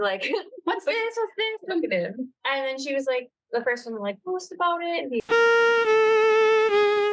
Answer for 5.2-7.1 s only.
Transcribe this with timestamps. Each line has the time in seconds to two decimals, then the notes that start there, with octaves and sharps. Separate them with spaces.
5.30 A#4
5.86 A4
6.71 G#4